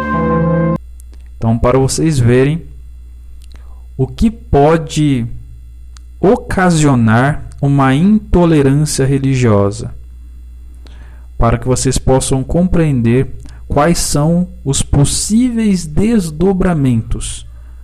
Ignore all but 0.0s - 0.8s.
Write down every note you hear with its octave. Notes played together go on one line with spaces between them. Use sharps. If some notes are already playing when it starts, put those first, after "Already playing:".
Already playing: D2 C5
E3
D2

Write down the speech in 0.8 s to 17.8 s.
Então, para vocês verem o que pode ocasionar uma intolerância religiosa, para que vocês possam compreender quais são os possíveis desdobramentos